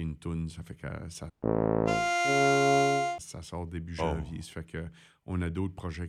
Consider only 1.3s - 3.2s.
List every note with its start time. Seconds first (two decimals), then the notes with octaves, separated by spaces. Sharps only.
1.43 A1
1.88 F4
2.26 C#3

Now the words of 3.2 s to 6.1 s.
ça sort début oh. janvier. Ça fait que on a d'autres projets